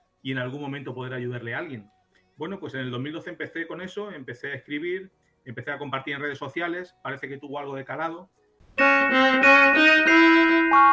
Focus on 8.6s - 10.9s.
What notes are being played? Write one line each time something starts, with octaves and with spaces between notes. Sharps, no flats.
C#4 F#6 A#6 C#7 E7
C4
C#4 F#6 A#6 D#7
D#4
E4 G6 C7 F7
G#5 C#6 F6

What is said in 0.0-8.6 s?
y en algún momento poder ayudarle a alguien? Bueno, pues en el 2012 empecé con eso, empecé a escribir, empecé a compartir en redes sociales, parece que tuvo algo de calado